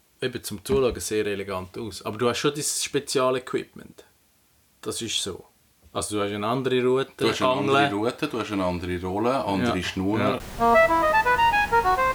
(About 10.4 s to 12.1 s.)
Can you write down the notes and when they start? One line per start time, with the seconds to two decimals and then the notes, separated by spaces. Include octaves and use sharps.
10.60 A#3
10.74 E5
10.89 E4
11.02 D#5
11.13 A5
11.25 B4
11.38 A#5
11.52 G#5
11.72 A#4
11.84 F#4
11.97 C5